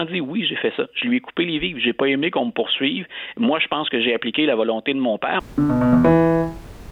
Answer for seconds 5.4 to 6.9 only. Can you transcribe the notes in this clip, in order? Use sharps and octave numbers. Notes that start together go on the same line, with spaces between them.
D3
B2
B2
E2
E3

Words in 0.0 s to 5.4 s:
dit oui, j'ai fait ça. Je lui ai coupé les vivres. J'ai pas aimé qu'on me poursuive. Moi, je pense que j'ai appliqué la volonté de mon père.